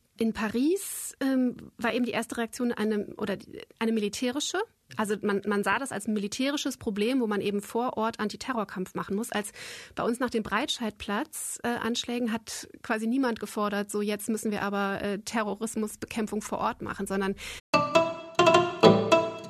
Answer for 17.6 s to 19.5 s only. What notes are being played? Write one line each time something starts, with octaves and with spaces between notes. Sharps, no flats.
D4
E4
F4
E4
F4
A2 E3 G3
E4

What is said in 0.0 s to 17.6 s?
in Paris ähm, war eben die erste Reaktion eine oder eine militärische. Also man, man sah das als militärisches Problem, wo man eben vor Ort Antiterrorkampf machen muss. Als bei uns nach den Breitscheidplatz-Anschlägen äh, hat quasi niemand gefordert, so jetzt müssen wir aber äh, Terrorismusbekämpfung vor Ort machen, sondern